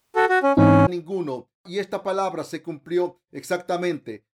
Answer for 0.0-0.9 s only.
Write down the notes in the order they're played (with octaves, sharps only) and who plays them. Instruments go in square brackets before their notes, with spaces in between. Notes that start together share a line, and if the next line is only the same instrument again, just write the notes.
[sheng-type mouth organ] F#4 A4
F#4
C#4
[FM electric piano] G#2 E3 C4 D#4 [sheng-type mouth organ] C#4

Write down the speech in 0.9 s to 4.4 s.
ninguno. Y esta palabra se cumplió exactamente.